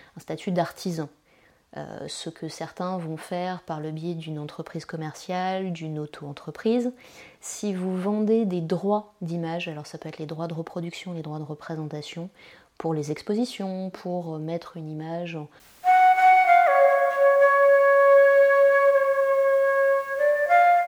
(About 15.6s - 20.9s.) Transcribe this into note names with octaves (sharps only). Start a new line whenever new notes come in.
F#5
F#5
F5
C#5
C#5
C#5
C#5
C#5
D5
F5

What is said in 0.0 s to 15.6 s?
un statut d'artisan. Euh, ce que certains vont faire par le biais d'une entreprise commerciale, d'une auto-entreprise. Si vous vendez des droits d'image, alors ça peut être les droits de reproduction, les droits de représentation, pour les expositions, pour mettre une image